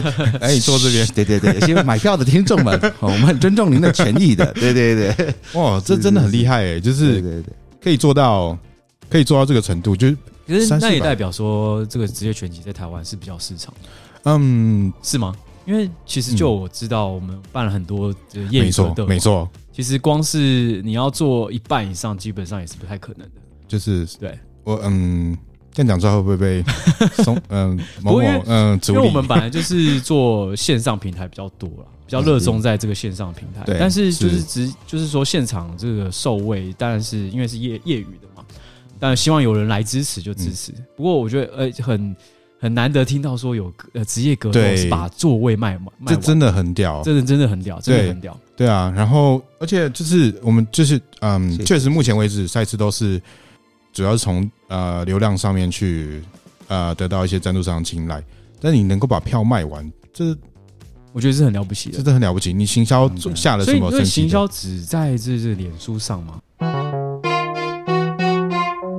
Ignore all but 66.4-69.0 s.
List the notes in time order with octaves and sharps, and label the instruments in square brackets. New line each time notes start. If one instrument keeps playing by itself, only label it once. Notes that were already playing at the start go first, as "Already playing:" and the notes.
[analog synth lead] E3 [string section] F#4
[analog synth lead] C#3
D3
C#3
[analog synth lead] D#3 [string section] F4
[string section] F4
[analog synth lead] E3 [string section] F#4
[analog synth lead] F3 [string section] F#4
[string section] F4
[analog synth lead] F#3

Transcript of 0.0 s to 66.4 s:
哎， 坐这边。对对对，先买票的听众们， 我们很尊重您的权益的。对对对，哇，这真的很厉害哎，就是对对对，可以做到，可以做到这个程度，就是其实那也代表说，这个职业拳击在台湾是比较市场的。嗯，是吗？因为其实就我知道，我们办了很多的业余没错。其实光是你要做一半以上，基本上也是不太可能的。就是对我嗯，这样讲之后会不会被松嗯某某嗯？因为我们本来就是做线上平台比较多了，比较热衷在这个线上平台。对，但是就是只就是说现场这个受位，当然是因为是业业余的嘛，当然希望有人来支持就支持。不过我觉得呃很。很难得听到说有呃职业格斗是把座位卖完，这真的很屌，真的真的很屌，真的很屌。对啊，然后而且就是我们就是嗯，确实目前为止赛事都是主要是从呃流量上面去呃得到一些赞助商的青睐，但你能够把票卖完，这。我觉得是很了不起的，真的很了不起。你行销下了什么？所以行销只在这是脸书上吗？